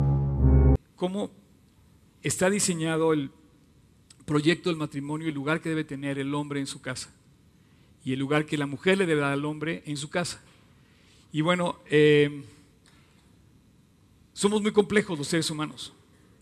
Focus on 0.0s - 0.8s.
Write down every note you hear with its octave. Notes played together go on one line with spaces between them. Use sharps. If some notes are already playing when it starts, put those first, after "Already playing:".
Already playing: C#2
C#2 C3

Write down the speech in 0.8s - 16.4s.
cómo está diseñado el proyecto del matrimonio, el lugar que debe tener el hombre en su casa y el lugar que la mujer le debe dar al hombre en su casa. Y bueno, eh, somos muy complejos los seres humanos.